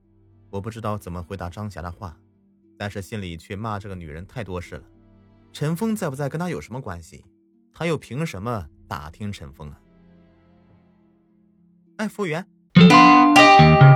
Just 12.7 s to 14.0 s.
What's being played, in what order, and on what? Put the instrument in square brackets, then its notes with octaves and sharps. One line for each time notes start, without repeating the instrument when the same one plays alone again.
[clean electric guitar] F3 F#3 A4
[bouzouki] B3 [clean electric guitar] D4 F5 C6
[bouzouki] G4 D#5
[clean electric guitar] D#2
C#3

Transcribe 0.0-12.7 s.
我不知道怎么回答张霞的话，但是心里却骂这个女人太多事了。陈峰在不在跟他有什么关系？他又凭什么打听陈峰啊？哎，服务员，